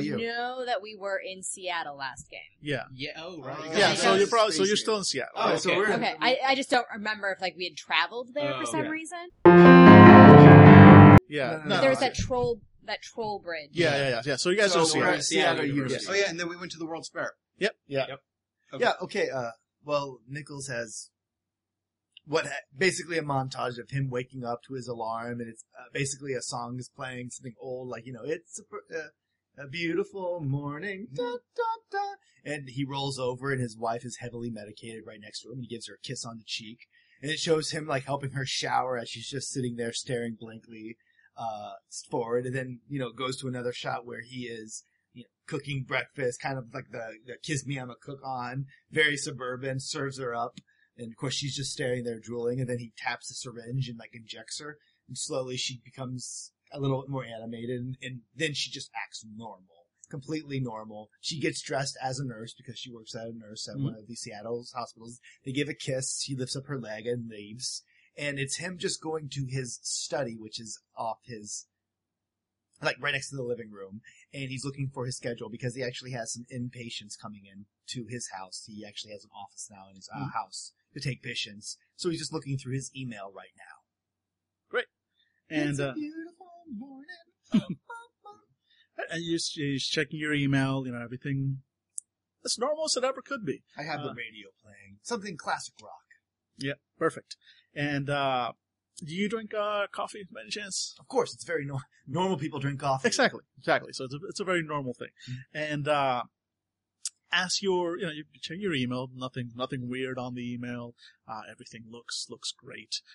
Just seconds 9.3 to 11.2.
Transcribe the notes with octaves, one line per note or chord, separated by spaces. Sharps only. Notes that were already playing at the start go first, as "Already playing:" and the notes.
F3
C4
G#2
A#1
D3
G#1
G2
G#1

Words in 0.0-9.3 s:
know that we were in Seattle last game. Yeah, Yeah. Oh, right. Oh, yeah. Yeah, So you're probably so you're still in Seattle. Oh, so Okay. we're in. Okay, I, I just don't remember if like we had traveled there Oh, for some yeah. reason.